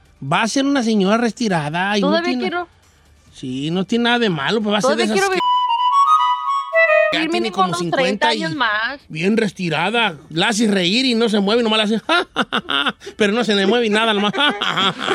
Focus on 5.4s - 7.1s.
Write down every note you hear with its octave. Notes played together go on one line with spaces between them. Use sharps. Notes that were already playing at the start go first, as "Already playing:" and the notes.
Already playing: B5
A#5
B5
C#6
D#6
B5
C#6
E5
D#5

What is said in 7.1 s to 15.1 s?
ya vivir tiene mínimo como unos 50 30 y años más. bien retirada. La haces reír y no se mueve, nomás la hace, "Ja, ja, ja, ja", pero no se le mueve nada, nomás.